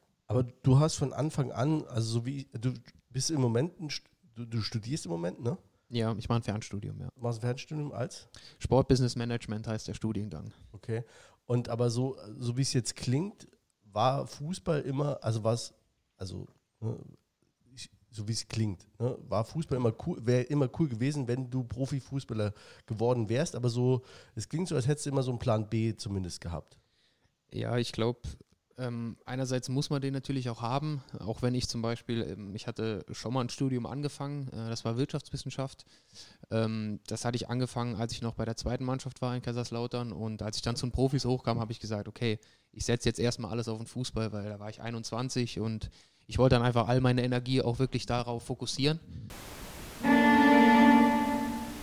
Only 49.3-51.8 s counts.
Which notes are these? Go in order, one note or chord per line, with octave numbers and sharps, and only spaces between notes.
A3 A#3 C#4 D4